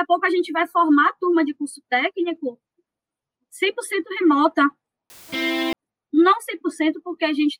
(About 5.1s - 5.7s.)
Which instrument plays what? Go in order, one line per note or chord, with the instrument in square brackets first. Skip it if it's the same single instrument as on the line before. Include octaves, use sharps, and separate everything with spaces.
[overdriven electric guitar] C4 [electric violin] E4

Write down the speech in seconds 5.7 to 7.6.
Não 100%, porque a gente